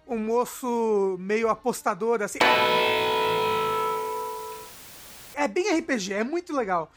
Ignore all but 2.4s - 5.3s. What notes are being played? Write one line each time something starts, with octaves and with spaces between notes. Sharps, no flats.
B2 A4 B4